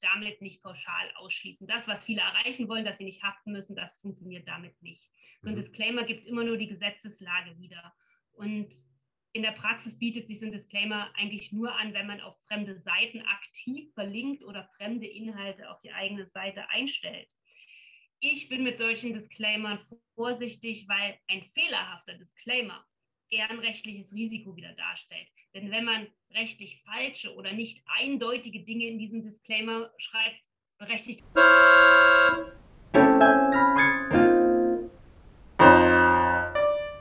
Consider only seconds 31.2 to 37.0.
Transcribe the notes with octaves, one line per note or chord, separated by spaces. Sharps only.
E4 C5 C#5 F6
A3 C4 C#4 E4 G4 A4
E5 G#5 G6 G#6
B5 F6 A#6
C6 D#6 F#6 G#6 A6 C#7
A#3 C4 D#4 F4
F2 D#4 C5 C#5
D5